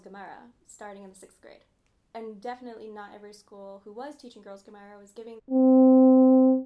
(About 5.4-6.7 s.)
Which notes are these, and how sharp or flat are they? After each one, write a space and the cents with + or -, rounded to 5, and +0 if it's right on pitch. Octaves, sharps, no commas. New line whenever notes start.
C4 -15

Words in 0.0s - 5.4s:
Gemara starting in the sixth grade. And definitely not every school who was teaching girls Gemara was giving